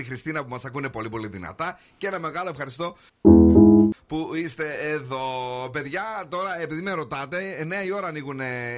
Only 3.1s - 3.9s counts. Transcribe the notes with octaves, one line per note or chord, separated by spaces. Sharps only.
E2 E3 G#3 E4
G#2 G#3 E4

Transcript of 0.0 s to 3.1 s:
Χριστίνα που μας ακούνε πολύ πολύ δυνατά. Και ένα μεγάλο ευχαριστώ